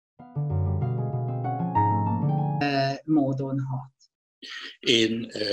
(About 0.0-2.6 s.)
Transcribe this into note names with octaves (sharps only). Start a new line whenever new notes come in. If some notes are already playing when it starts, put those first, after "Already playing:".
B3 F5
D3
F#2
G3
B2 F5
G#3
B2
C4
C#4 F#5
F3 G#5
G#2 A#5
A3
A#3 A5
D3
G5
G#5